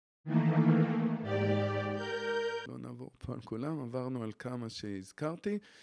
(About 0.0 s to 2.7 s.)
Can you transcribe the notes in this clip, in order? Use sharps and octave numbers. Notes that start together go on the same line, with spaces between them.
D#3 E3 A3 A#3
G#2 G4 D5
A#4 G6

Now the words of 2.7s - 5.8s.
לא נעבור פה על כולם, עברנו על כמה שהזכרתי,